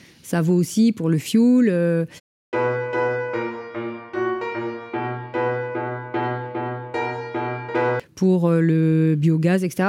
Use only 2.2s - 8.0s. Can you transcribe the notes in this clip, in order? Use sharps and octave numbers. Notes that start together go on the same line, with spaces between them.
B2 B4
B2 B4
A#2 A#4
A#2
A#2 F#4
A#4
A#2
B2
B2 B4
B2
B2
B2
B2 A#4
B2
A#4
B2 B4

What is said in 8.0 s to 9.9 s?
pour le biogaz, etc.